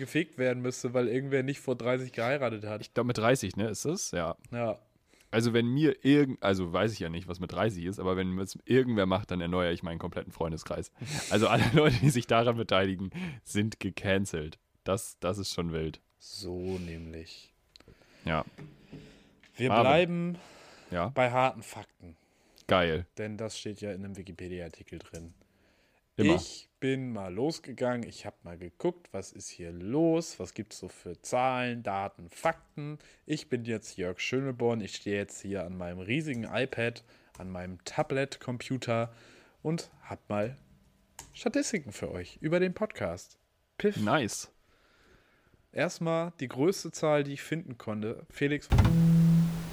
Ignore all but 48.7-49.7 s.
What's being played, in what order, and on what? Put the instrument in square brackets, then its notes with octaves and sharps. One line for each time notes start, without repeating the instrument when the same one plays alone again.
[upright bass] C#3
G2
E3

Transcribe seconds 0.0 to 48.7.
gefegt werden müsste, weil irgendwer nicht vor 30 geheiratet hat. ich glaube mit 30, ne, ist es? Ja. Ja, Also wenn mir irgend, also weiß ich ja nicht, was mit 30 ist, aber wenn es irgendwer macht, dann erneuere ich meinen kompletten Freundeskreis. Also alle Leute, die sich daran beteiligen, sind gecancelt. Das, das ist schon wild. so nämlich. Ja, Wir Marvin. bleiben ja, bei harten Fakten, geil. denn das steht ja in einem Wikipedia-Artikel drin. Immer. Ich bin mal losgegangen, ich habe mal geguckt, was ist hier los, was gibt es so für Zahlen, Daten, Fakten. Ich bin jetzt Jörg Schöneborn, ich stehe jetzt hier an meinem riesigen iPad, an meinem Tablet-Computer und habe mal Statistiken für euch über den Podcast. Piff. Nice. Erstmal die größte Zahl, die ich finden konnte. Felix,